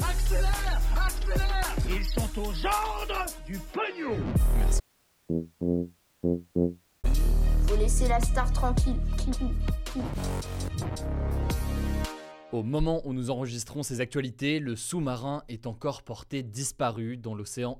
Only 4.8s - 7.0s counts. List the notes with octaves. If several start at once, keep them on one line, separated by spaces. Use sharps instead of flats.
E2
F2
F2
F2